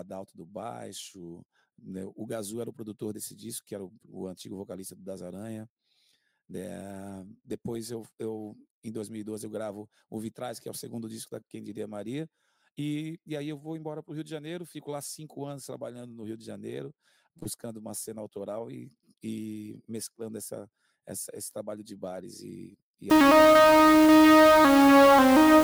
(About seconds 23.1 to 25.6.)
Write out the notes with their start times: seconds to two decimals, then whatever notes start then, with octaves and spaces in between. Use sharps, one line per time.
23.11 D#4
23.21 C#4
23.31 D#4
23.55 D#4
24.09 D#4
24.65 C#4
25.19 C4
25.36 D#4